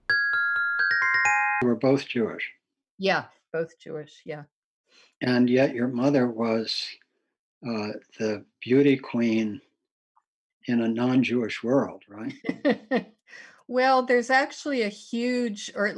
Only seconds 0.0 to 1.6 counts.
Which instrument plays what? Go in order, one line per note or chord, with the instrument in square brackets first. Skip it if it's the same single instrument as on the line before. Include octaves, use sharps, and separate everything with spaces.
[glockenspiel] F6 G#6
F6
F6
G6 G#6
A#6
C6 C7
A#6
G#5 D#7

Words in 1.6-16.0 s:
were both Jewish. Yeah, both Jewish. Yeah. And yet your mother was uh, the beauty queen in a non-Jewish world, right? well, there's actually a huge, or at